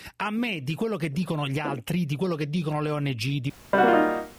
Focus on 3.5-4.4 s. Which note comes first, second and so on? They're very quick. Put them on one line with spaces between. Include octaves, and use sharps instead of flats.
G3 F#4 A#3 F4 D#4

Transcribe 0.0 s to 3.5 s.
a me di quello che dicono gli altri, di quello che dicono le ONG, di